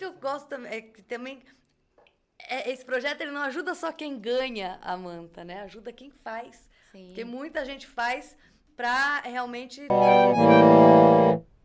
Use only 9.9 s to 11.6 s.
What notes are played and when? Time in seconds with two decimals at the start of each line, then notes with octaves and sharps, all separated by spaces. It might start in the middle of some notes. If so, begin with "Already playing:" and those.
Already playing: B2 G3 B3
10.01 G#5
10.06 G5
10.32 A2 E3 G3 A#3 G#5
10.48 G5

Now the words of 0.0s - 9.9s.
eu gosto também. É que também é- esse projeto ele não ajuda só quem ganha a manta, né? Ajuda quem faz. Sim. Porque muita gente faz para realmente